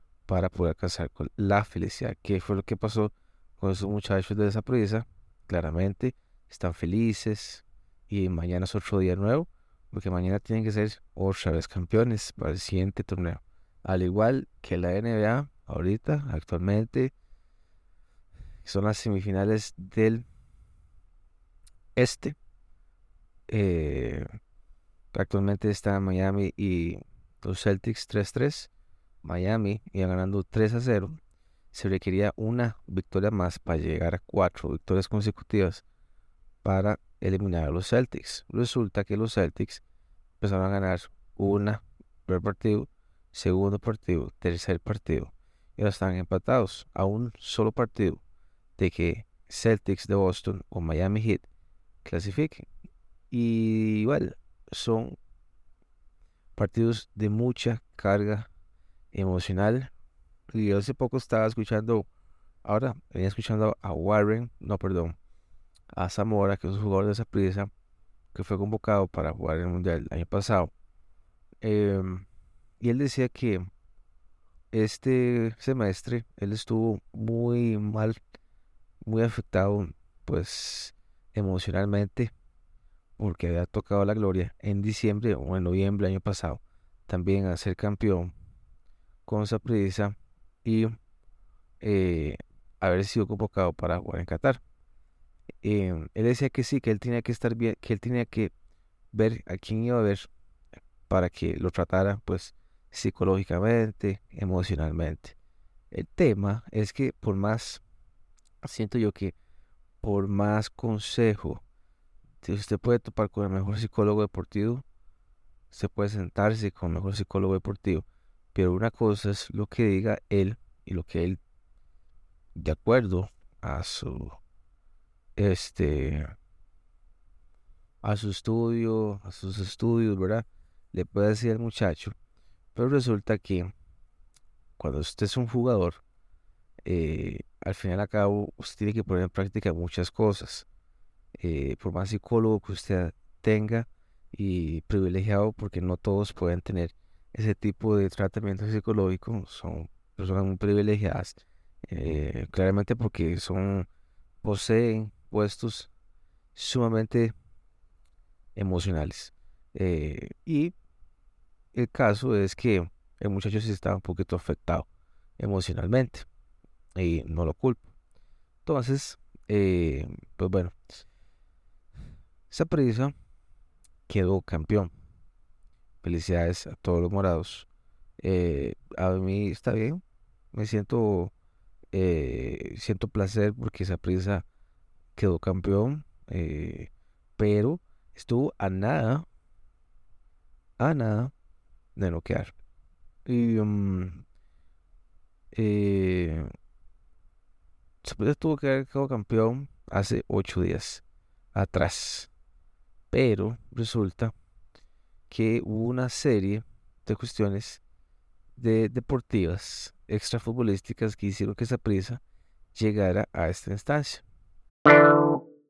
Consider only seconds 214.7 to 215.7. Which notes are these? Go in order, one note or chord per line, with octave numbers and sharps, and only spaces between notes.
D3 E3 D4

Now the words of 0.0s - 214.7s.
para poder alcanzar con la felicidad. ¿Qué fue lo que pasó con esos muchachos de esa prisa? Claramente están felices y mañana es otro día nuevo, porque mañana tienen que ser otra vez campeones para el siguiente torneo. Al igual que la NBA, ahorita, actualmente, son las semifinales del este. Eh, Actualmente está Miami y los Celtics 3-3. Miami iba ganando 3 a 0. Se requería una victoria más para llegar a cuatro victorias consecutivas para eliminar a los Celtics. Resulta que los Celtics empezaron a ganar una primer partido, segundo partido, tercer partido. Y ahora están empatados a un solo partido de que Celtics de Boston o Miami Heat clasifiquen. Y igual, son partidos de mucha carga emocional, Y hace poco estaba escuchando, ahora venía escuchando a Warren, no, perdón, a Zamora, que es un jugador de esa prisa, que fue convocado para jugar el Mundial el año pasado. Em, y él decía que este semestre él estuvo muy mal, muy afectado, pues emocionalmente, porque había tocado la gloria en diciembre o en noviembre del año pasado, también a ser campeón con esa prisa y eh, haber sido convocado para jugar en Qatar. Em, él decía que sí, que él tenía que estar bien, que él tenía que ver a quién iba a ver para que lo tratara, pues, psicológicamente, emocionalmente. El tema es que por más, siento yo que por más consejo, si usted puede topar con el mejor psicólogo deportivo, se puede sentarse con el mejor psicólogo deportivo, pero una cosa es lo que diga él y lo que él, de acuerdo a su, este, a su estudio, a sus estudios, ¿verdad? Le puede decir al muchacho, pero resulta que cuando usted es un jugador, eh, al final y cabo, usted tiene que poner en práctica muchas cosas. Eh, por más psicólogo que usted tenga y privilegiado, porque no todos pueden tener ese tipo de tratamiento psicológico, son personas muy privilegiadas, eh, claramente porque son, poseen puestos sumamente emocionales. y el caso es que el muchacho sí estaba un poquito afectado emocionalmente y no lo culpo. Entonces, eh, pues bueno, esa prisa quedó campeón. Felicidades a todos los morados. Eh, a mí está bien, me siento, eh, siento placer porque esa prisa quedó campeón, pero estuvo a nada, a nada de noquear. Y um, eh, tuvo que haber quedado campeón hace ocho días atrás. Pero resulta que hubo una serie de cuestiones de deportivas extrafutbolísticas que hicieron que esa prisa llegara a esta instancia.